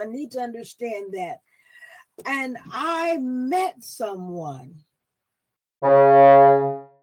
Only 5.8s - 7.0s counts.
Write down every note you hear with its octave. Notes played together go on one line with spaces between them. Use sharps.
C#3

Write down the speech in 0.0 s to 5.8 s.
I need to understand that. And I met someone